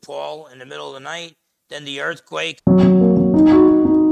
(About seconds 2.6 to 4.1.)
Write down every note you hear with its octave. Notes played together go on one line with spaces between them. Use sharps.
F#3
F#3
A#3
F#3
D#4
F#4
F#4
D#4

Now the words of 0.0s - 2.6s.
Paul in the middle of the night. Then the earthquake